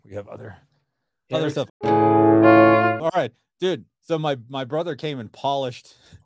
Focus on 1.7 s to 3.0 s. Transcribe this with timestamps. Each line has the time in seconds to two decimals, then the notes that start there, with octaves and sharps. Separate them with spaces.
1.83 D2 A2 C#3 E3 G#4
2.43 F4 C#5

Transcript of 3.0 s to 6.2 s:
All right, dude. So my my brother came and polished